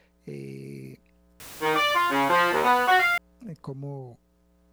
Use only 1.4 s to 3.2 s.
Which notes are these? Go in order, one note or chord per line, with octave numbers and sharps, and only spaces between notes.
D#3
D5
F4
C#3
F3
D#2
B3
F#4
F5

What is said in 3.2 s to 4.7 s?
cómo,